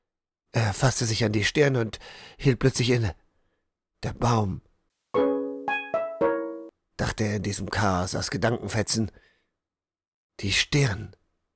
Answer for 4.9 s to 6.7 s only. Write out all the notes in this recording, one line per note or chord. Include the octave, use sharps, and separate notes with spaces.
C#4 G#4 B4 C#6
G#5
E5
E4 A#4 C#5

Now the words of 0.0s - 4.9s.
Er fasste sich an die Stirn und hielt plötzlich inne. Der Baum,